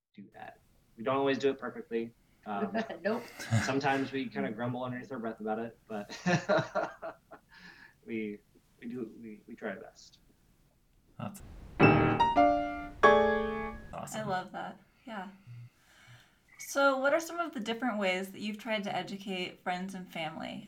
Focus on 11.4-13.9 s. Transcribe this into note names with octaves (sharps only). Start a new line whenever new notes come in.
D#1 D2 D#3 E7
A#5
D4 F5
A3 G#4 D5 C#6 G#6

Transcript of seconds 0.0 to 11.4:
do that. We don't always do it perfectly. Um, nope. sometimes we kind of grumble underneath our breath about it, but we we do we, we try our best. That's